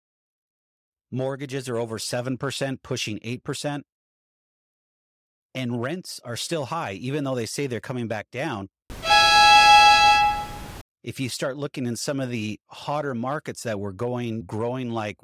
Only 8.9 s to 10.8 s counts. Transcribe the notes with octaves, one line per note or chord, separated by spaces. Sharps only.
E5 G#5